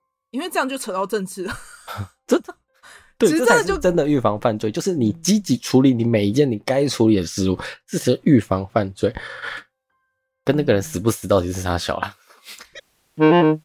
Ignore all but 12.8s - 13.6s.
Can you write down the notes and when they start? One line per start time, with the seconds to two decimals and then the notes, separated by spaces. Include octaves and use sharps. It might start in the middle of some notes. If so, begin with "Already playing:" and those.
13.20 D#3
13.31 F3
13.42 D#3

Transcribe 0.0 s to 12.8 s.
因为这样就扯到政治了，真的。对，这才是真的预防犯罪，就是你积极处理你每一件你该处理的事物，这是预防犯罪。跟那个人死不死到底是差小了？